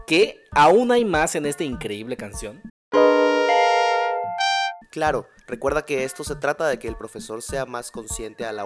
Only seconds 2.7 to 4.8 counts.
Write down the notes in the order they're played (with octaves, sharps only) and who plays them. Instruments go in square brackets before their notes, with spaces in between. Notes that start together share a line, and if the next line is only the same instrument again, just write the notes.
[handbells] D4 C6 [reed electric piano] G#4 B4 D#5 [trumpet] A#4
[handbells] F5 A5 C7
[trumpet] G5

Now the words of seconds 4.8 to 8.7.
Claro, recuerda que esto se trata de que el profesor sea más consciente a la